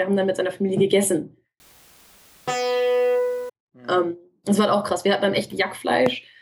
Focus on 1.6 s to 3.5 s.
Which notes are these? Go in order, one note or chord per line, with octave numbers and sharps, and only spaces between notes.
B3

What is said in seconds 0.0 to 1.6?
Wir haben dann mit seiner Familie gegessen.